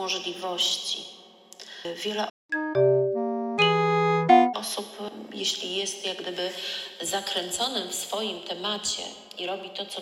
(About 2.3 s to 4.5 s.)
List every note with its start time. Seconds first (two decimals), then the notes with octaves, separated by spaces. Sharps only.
2.52 D#4 G#6
2.75 C3 G4 D5
3.15 A#3
3.59 E3 G#4 D#7 F#7
4.29 B3 F4 F#5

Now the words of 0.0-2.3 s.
możliwości. Wiele